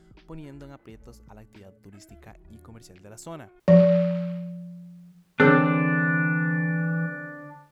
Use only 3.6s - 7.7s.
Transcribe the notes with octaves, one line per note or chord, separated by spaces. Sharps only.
F3
D3 E3 C4 D4 G#4 A#4 C#5